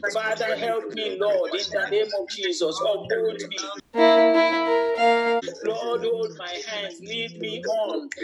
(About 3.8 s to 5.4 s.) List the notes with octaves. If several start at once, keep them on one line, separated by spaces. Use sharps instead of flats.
A#3 E4
E4
A#4
A#3 F5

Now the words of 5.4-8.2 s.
Lord, hold my hands. Lead me on.